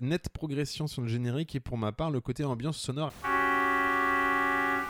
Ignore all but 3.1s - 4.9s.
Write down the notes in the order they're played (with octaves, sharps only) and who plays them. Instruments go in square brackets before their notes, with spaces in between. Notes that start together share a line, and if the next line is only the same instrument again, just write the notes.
[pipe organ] C#4 F#4 G4